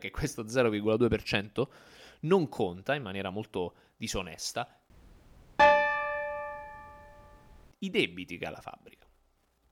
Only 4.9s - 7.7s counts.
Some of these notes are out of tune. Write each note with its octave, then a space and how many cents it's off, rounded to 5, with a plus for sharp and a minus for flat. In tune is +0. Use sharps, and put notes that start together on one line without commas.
D5 +0 A5 -35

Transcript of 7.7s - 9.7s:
i debiti che ha la fabbrica.